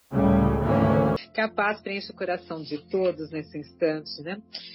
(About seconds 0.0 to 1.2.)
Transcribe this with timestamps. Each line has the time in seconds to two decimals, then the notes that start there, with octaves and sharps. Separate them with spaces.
0.11 C#2 A2 C#3 G3
0.63 G#1 D2 E3 A#3 C#4